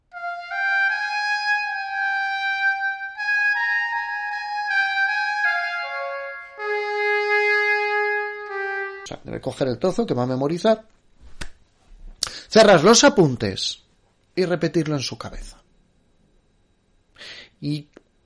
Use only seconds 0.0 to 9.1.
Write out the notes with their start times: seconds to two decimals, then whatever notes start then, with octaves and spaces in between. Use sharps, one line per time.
0.14 F5
0.51 G5
0.90 G#5
1.65 G5
3.17 G#5
3.55 A#5
3.93 G#5
4.31 G#5
4.69 G5
5.08 G#5
5.45 F5
5.84 C#5
6.60 G#4
8.49 G4